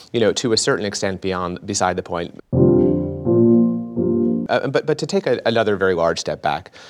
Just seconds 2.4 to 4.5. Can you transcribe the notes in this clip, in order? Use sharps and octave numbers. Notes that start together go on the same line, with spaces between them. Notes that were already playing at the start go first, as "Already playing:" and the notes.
F2 D3 G3 D4 F4
A#2 F3 A#3
G2 F3 A#3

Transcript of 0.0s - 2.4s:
you know, to a certain extent beyond beside the point.